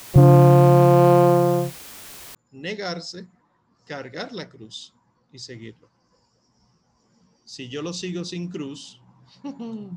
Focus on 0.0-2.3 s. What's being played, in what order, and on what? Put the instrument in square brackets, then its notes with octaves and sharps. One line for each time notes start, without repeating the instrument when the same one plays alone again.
[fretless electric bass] C#3 D4 [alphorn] F3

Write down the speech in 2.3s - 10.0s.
negarse, cargar la cruz y seguirlo. Si yo lo sigo sin cruz,